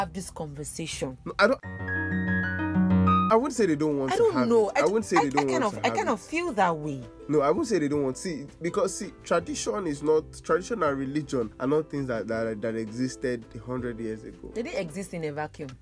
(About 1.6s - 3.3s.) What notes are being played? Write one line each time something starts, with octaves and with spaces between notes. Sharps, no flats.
F#2 A#6
F#2
G#6
D#4
F#3 A#6
F#2 G#6
F#2 F#6
D#4
F#3
F#2
D#6